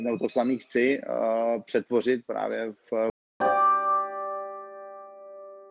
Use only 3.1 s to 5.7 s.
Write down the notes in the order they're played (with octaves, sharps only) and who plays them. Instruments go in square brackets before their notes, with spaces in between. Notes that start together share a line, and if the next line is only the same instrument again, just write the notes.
[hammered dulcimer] G4 D5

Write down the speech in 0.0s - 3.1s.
nebo to samé chci uh, přetvořit právě v,